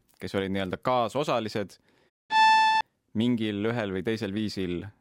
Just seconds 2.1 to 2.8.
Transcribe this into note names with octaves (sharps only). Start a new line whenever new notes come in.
A5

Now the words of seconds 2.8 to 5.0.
mingil ühel või teisel viisil